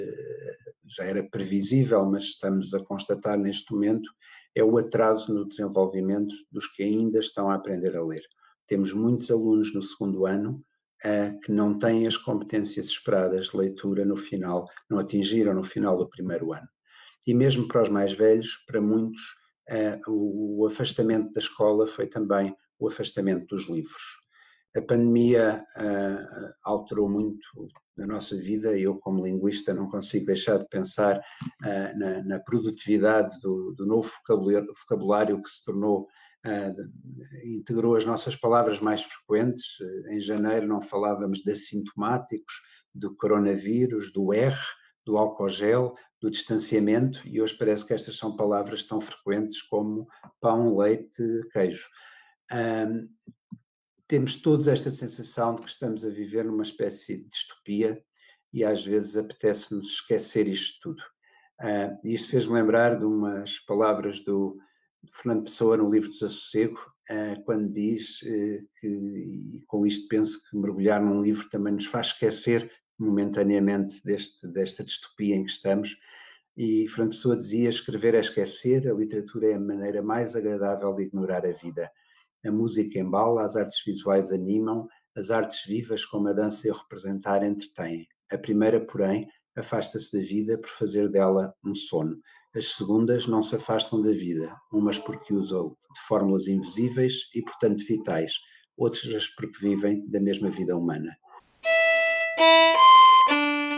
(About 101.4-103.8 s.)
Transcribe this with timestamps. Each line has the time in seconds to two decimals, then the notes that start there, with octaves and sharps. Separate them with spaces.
101.65 E5
102.39 E4
102.76 C6
103.29 D4